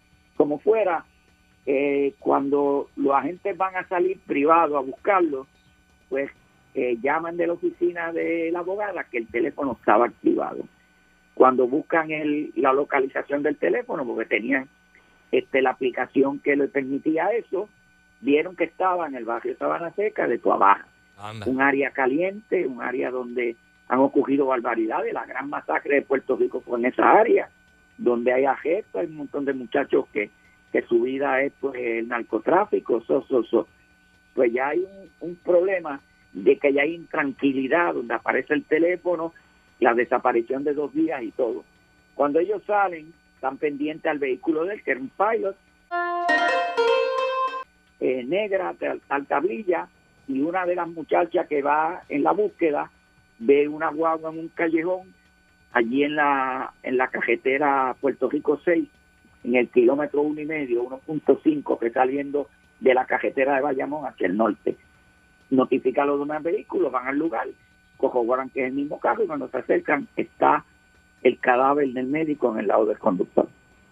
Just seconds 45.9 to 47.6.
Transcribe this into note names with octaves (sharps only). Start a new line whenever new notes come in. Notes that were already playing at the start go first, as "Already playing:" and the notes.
Already playing: F4
D#4
F4
C5
A#4
C5
C5
C5